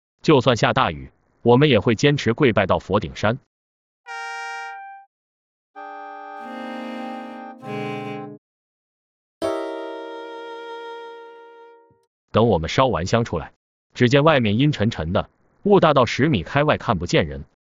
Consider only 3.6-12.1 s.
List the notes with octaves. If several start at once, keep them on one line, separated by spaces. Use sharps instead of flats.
A#4 G5
D4 G#4 G5
A#3 C4 D#4
B2 D3 G#3 C4
E4 G4 A#4 C#5 D#5 E5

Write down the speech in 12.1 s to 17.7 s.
等我们烧完香出来，只见外面阴沉沉的，雾大到十米开外看不见人，